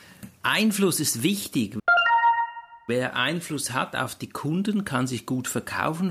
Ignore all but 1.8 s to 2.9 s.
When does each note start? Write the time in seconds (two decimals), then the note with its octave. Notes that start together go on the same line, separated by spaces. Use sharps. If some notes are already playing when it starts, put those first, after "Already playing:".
1.88 F5
1.97 F6
2.06 A#5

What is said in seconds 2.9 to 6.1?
Wer Einfluss hat auf die Kunden, kann sich gut verkaufen.